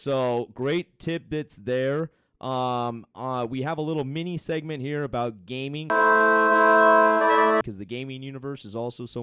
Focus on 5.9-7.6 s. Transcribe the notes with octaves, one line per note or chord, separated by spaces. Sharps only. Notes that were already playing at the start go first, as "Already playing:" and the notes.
Already playing: A3 E4 C5
A3 E4
A3 E4 D5
E5
D5